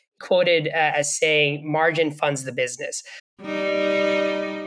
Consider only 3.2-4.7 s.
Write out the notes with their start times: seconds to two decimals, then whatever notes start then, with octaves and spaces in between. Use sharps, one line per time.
3.42 G3 D#4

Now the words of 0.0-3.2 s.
quoted uh, as saying margin funds the business.